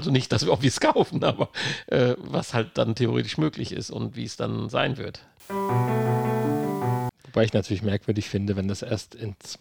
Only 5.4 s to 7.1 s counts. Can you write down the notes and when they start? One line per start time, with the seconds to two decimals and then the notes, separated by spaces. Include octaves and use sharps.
5.50 G3
5.69 B2
5.88 A3
6.06 B2
6.25 A3
6.45 D3
6.63 G3
6.81 B2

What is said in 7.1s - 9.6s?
Wobei ich natürlich merkwürdig finde, wenn das erst in